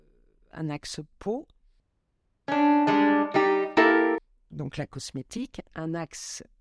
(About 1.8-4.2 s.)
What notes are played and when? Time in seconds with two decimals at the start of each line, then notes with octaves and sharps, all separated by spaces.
2.48 C#4 D4
2.87 G3 G#3 D4
3.34 G3 D#4 G4
3.77 A#3 E4 G4 A4 A#4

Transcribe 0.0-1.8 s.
un axe peau,